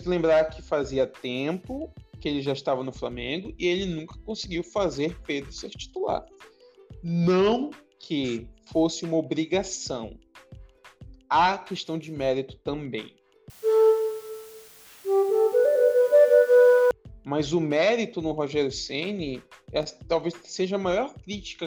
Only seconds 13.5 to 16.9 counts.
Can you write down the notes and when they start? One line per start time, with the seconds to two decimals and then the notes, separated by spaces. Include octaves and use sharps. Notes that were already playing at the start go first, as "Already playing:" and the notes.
13.63 A4
15.05 G4
15.29 A4
15.53 B4
15.65 D5
15.76 B4
15.94 B4
16.11 D5
16.29 B4
16.47 B4